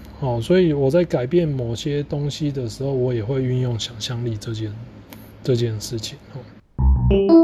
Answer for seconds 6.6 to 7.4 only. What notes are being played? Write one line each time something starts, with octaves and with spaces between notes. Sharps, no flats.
C2
B1
G3
E4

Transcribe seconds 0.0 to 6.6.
哦。所以我在改变某些东西的时候，我也会运用想象力这件这件事情哦。